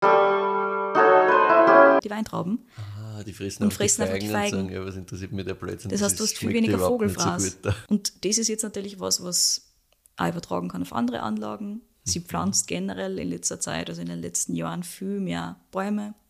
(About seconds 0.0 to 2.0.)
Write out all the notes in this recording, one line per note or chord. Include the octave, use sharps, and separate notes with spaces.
G3 A4 C#6
D#4 F#4 A4 C#5
B4 C5
E4
C#4 G4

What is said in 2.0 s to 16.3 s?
die Weintrauben. Ah, die fressen, Und einfach fressen die einfach die Feigen, und sagen, ja, was interessiert mich der Blödsinn? Das heißt, du hast viel weniger so Vogelfraß. da. und das ist jetzt natürlich was, was auch übertragen kann auf andere Anlagen. Mhm. Sie pflanzt generell in letzter Zeit, also in den letzten Jahren, viel mehr Bäume,